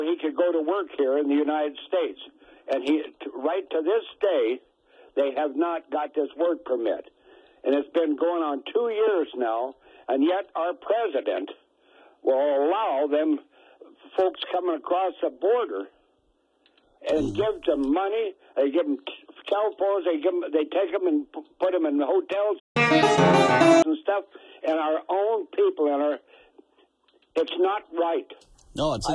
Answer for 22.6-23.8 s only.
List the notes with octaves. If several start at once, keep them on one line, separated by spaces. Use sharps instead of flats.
A#3
D#4
G#4
F2
G4
B2
E4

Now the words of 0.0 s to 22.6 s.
he could go to work here in the United States. And he, right to this day, they have not got this work permit. And it's been going on two years now, and yet our president will allow them folks coming across the border and give them money. They give them cell phones. They give them, they take them and put them in hotels